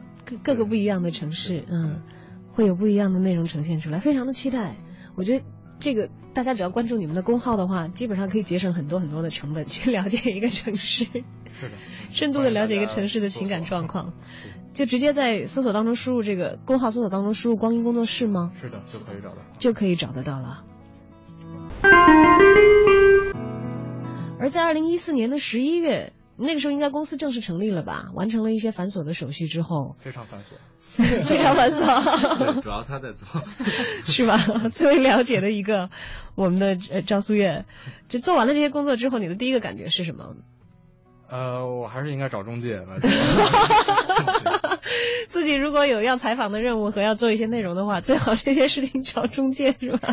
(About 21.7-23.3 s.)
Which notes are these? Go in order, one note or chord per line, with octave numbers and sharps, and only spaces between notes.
G4
F4
D#4
F4
G4
G#4
G4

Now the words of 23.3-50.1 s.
而在二零一四年的十一月。那个时候应该公司正式成立了吧？完成了一些繁琐的手续之后，非常繁琐，非常繁琐。主要他在做，是吧？最为了解的一个，我们的呃赵苏月，就做完了这些工作之后，你的第一个感觉是什么？呃，我还是应该找中介吧。自己如果有要采访的任务和要做一些内容的话，最好这些事情找中介，是吧？